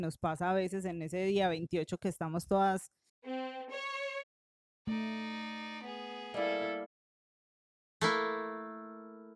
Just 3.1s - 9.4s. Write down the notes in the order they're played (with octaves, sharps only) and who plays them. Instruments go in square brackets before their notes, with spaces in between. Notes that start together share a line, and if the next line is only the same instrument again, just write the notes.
[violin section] C4
C#5
[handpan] A3 [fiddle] D#4 D5
[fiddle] B3 G#4
[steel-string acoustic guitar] G3 A#3 [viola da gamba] E4 A4
[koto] A3 A#3 E4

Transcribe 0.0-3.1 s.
nos pasa a veces en ese día 28 que estamos todas...